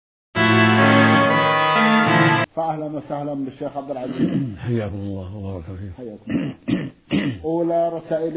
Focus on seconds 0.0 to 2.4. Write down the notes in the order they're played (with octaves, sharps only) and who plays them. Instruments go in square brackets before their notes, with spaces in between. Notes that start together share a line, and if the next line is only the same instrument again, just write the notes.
[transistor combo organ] A2 F3 [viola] E4 F#4
[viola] D#3 C#4
[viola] D#3 [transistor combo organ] B4 B5
[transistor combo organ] A3 F5
[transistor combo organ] A#2 D3 E3 [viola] F3 E4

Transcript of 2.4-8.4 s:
فأهلا وسهلا بالشيخ عبد العزيز. حياكم الله وبارك فيك حياكم أولى رسائل